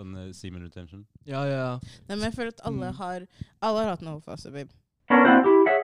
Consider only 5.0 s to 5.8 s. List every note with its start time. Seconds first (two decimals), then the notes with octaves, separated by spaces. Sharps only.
5.10 B3 C#4 D4 A#4 C#5
5.25 A#3 C4 D4 E4 F#4 C5
5.44 E4 G4
5.66 G#4 C#5 E5 F#5